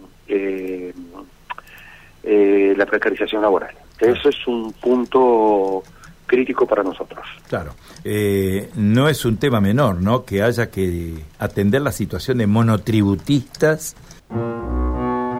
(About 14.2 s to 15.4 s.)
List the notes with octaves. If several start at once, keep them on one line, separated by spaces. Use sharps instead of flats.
A#2
B1
B2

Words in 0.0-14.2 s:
eh, eh, la precarización laboral. Eso es un punto crítico para nosotros. Claro, eh, no es un tema menor, ¿no? Que haya que atender la situación de monotributistas